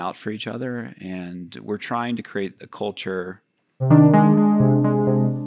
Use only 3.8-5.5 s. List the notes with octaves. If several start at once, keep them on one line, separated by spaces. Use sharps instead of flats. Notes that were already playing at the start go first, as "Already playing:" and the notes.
Already playing: C3
D#3 D4
G#3
G#3
C3
G#3
C3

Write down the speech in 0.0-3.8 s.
out for each other, and we're trying to create a culture.